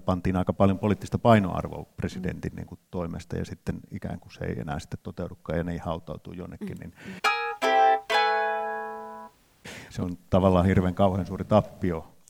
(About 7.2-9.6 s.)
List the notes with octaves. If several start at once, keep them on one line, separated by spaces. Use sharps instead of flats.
A#4 G#5 D#6 E6
C4 E4 G4 A4
A3 B4 G#5